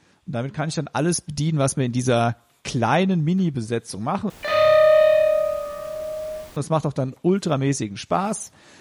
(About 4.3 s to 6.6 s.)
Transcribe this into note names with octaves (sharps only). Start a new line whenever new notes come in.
D5 D#5